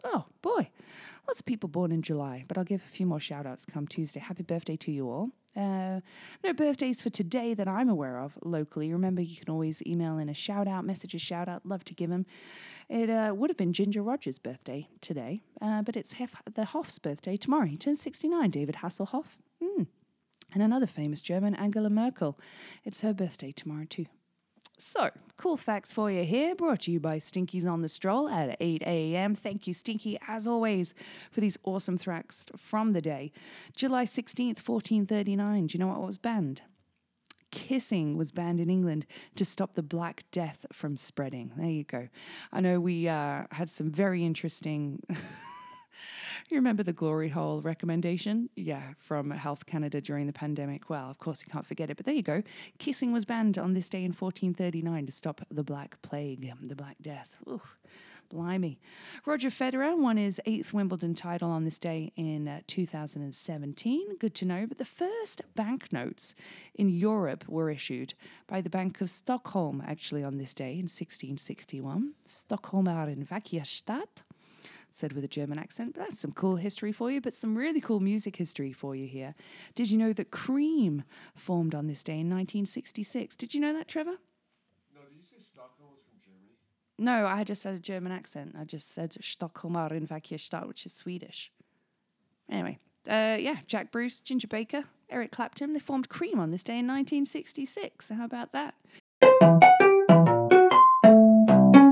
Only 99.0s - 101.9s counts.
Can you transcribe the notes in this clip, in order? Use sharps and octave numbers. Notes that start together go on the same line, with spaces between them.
C5
E3
F#5
G4
E3
A#2
F#4
C6
A3
C2
C#4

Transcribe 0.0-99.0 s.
Oh, boy. Lots of people born in July, but I'll give a few more shout outs come Tuesday. Happy birthday to you all. Uh, no birthdays for today that I'm aware of locally. Remember, you can always email in a shout out, message a shout out. Love to give him. It uh, would have been Ginger Rogers' birthday today, uh, but it's Hef- the Hoff's birthday tomorrow. He turns 69, David Hasselhoff. Mm. And another famous German, Angela Merkel. It's her birthday tomorrow, too. So, cool facts for you here, brought to you by Stinky's on the Stroll at 8 a.m. Thank you, Stinky, as always, for these awesome tracks from the day. July 16th, 1439. Do you know what was banned? Kissing was banned in England to stop the Black Death from spreading. There you go. I know we uh, had some very interesting. You remember the glory hole recommendation? Yeah, from Health Canada during the pandemic. Well, of course, you can't forget it, but there you go. Kissing was banned on this day in 1439 to stop the Black Plague, the Black Death. Ooh, blimey. Roger Federer won his eighth Wimbledon title on this day in uh, 2017. Good to know. But the first banknotes in Europe were issued by the Bank of Stockholm, actually, on this day in 1661. Stockholmer in Vakiastad said with a German accent. But that's some cool history for you, but some really cool music history for you here. Did you know that Cream formed on this day in 1966? Did you know that, Trevor? No, did you say Stockholm was from Germany? No, I just said a German accent. I just said Stockholmar in Stadt, which is Swedish. Anyway, uh, yeah, Jack Bruce, Ginger Baker, Eric Clapton, they formed Cream on this day in 1966. How about that?